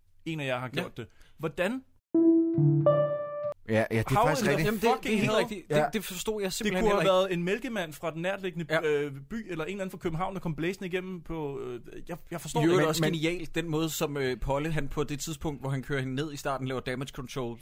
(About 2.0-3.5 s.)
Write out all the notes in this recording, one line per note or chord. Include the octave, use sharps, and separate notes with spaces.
E4
D3
D5